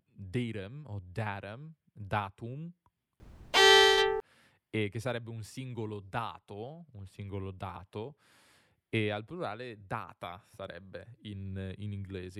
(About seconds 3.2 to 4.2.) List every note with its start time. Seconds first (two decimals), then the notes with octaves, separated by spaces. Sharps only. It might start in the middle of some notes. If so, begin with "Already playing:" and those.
3.54 G4 A4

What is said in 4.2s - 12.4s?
e che sarebbe un singolo dato, un singolo dato, e al plurale data sarebbe in, in, inglese.